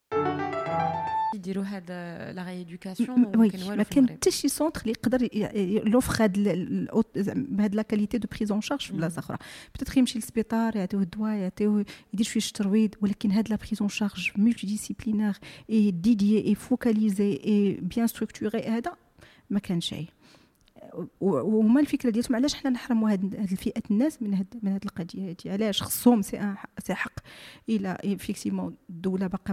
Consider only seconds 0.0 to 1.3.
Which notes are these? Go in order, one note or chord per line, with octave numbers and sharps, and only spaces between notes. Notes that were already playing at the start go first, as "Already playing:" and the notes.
F#2 D3 A4
F#4
G4
E5
F#2 E3 E5
G5
A5
A5